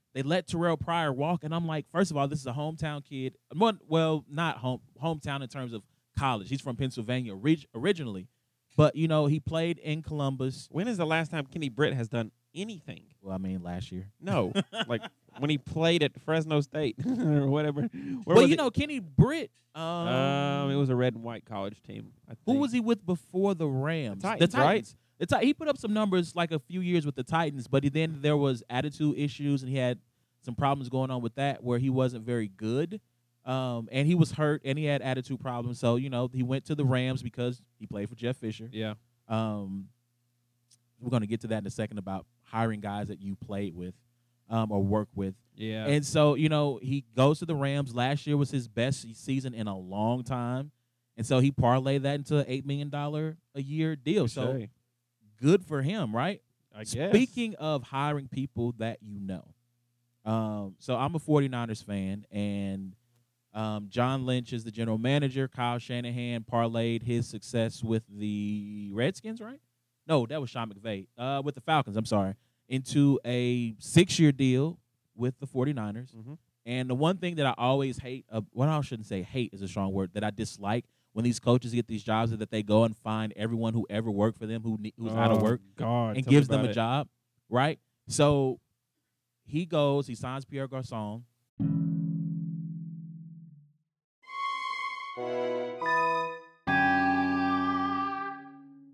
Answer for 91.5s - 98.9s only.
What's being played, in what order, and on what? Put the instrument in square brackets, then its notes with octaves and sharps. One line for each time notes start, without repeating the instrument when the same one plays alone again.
[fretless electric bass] D3 E3 G#3 C#4
[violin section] C6 C#6
[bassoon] B2 [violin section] E4 F4 F#5
[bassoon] E3 [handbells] B5 A6 [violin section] D#6
[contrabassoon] F#2 [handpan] D3 C#4 [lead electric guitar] G4 [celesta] G5 G#6 D#7